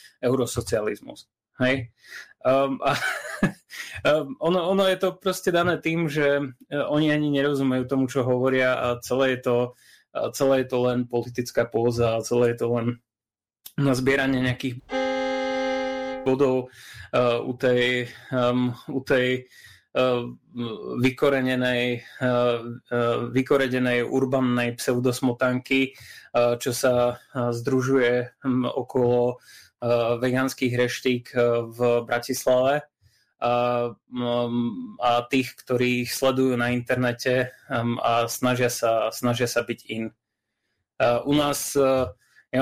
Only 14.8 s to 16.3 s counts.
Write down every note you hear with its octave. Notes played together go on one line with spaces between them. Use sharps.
C4 G#4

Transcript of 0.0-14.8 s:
eurosocializmus. Hej? Um, a ono, ono je to proste dané tým, že uh, oni ani nerozumejú tomu, čo hovoria a celé je to celé je to len politická póza a celé je to len na zbieranie nejakých